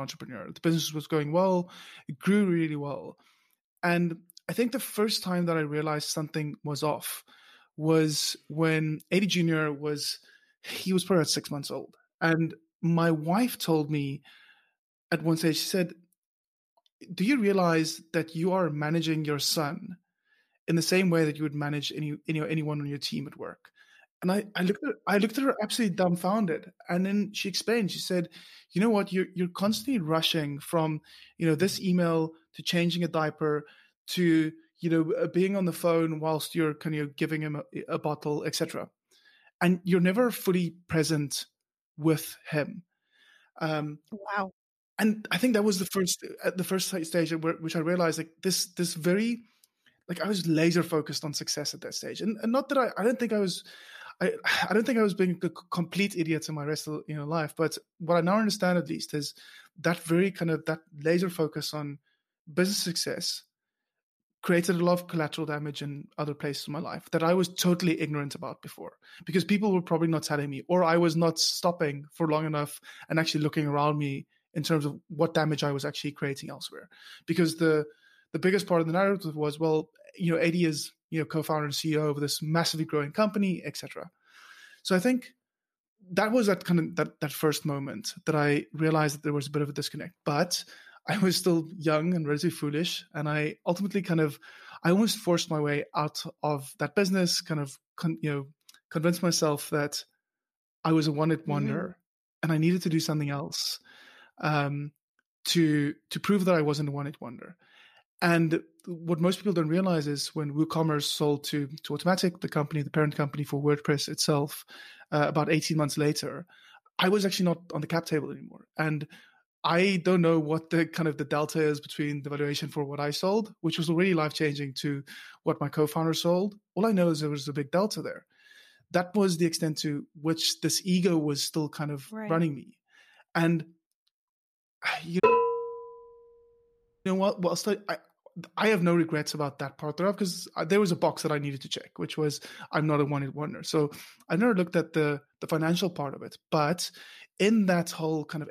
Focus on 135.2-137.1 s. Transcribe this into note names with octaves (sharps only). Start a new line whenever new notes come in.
A#4 B5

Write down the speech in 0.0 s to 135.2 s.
entrepreneur. The business was going well, it grew really well, and I think the first time that I realized something was off was when Eddie Jr. was, he was probably six months old. And my wife told me at one stage, she said, Do you realize that you are managing your son in the same way that you would manage any, any anyone on your team at work? And I, I looked at I looked at her absolutely dumbfounded. And then she explained, she said, you know what, you're you're constantly rushing from, you know, this email to changing a diaper to you know uh, being on the phone whilst you're kind of giving him a, a bottle etc and you're never fully present with him um wow and i think that was the first at uh, the first stage where, which i realized like this this very like I was laser focused on success at that stage. And, and not that I, I don't think I was, I, I don't think I was being a complete idiot in my rest of you know life. But what I now understand at least is that very kind of that laser focus on business success created a lot of collateral damage in other places in my life that I was totally ignorant about before because people were probably not telling me, or I was not stopping for long enough and actually looking around me in terms of what damage I was actually creating elsewhere. Because the the biggest part of the narrative was, well, you know, Adii is you know co-founder and CEO of this massively growing company, etc. So I think that was that kind of that that first moment that I realized that there was a bit of a disconnect. But I was still young and relatively foolish, and I ultimately kind of I almost forced my way out of that business. Kind of con, you know convinced myself that I was a one-hit wonder, mm-hmm. and I needed to do something else um, to to prove that I wasn't a one-hit wonder. And what most people don't realize is when WooCommerce sold to to Automattic, the company, the parent company for WordPress itself, uh, about 18 months later, I was actually not on the cap table anymore. And I don't know what the kind of the delta is between the valuation for what I sold, which was already life changing, to what my co-founder sold. All I know is there was a big delta there. That was the extent to which this ego was still kind of right. running me. And you